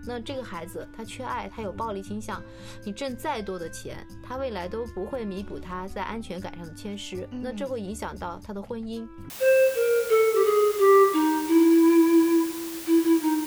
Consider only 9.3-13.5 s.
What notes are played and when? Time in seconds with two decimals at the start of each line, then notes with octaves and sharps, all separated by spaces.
9.40 C5
9.75 A#4
10.10 A4
10.35 G4
10.45 G#4
10.79 G4
11.13 D#4
11.48 E4
12.86 E4
13.04 E4
13.21 D#4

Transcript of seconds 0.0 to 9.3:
那这个孩子他缺爱，他有暴力倾向，你挣再多的钱，他未来都不会弥补他在安全感上的缺失。那这会影响到他的婚姻，